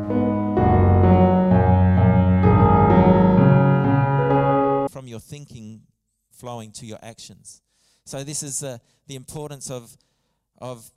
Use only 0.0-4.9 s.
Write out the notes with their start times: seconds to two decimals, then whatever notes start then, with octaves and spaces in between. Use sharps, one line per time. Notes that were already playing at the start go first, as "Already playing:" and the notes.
Already playing: G#2
0.10 B3
0.57 F#1 F#4
1.03 F#3
1.51 F#2
1.97 F#2
2.43 G#1 G#4
2.90 F#3
3.37 C#3
3.84 C#3
4.18 B4
4.30 C#4 G#4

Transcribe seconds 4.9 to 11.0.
from your thinking flowing to your actions. So, this is uh, the importance of, of